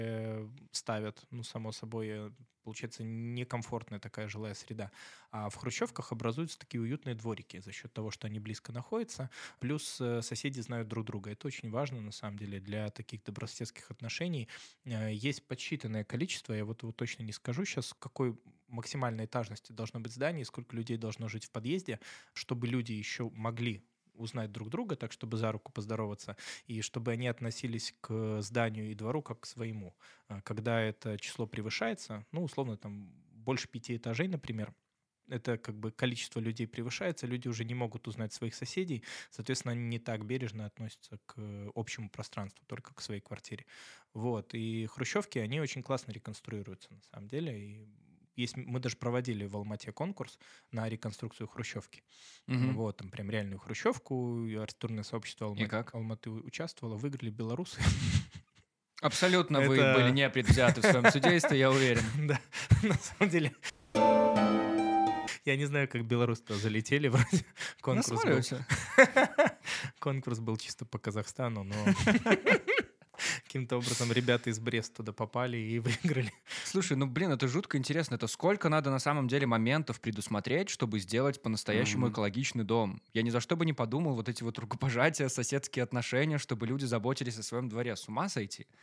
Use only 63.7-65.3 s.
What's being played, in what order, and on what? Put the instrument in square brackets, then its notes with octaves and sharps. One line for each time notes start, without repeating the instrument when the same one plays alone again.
[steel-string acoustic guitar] F#2 A3 C4 D4 D5
G#3 C4 E4 D#5 F#5
G5
D#4